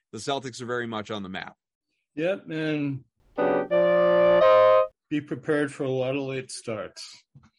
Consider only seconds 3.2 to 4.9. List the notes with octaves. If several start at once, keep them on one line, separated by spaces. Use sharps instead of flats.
C#3 F#3 B3 D4 G4
F3 D5
C5 D#5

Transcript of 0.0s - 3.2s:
the Celtics are very much on the map. Yep, and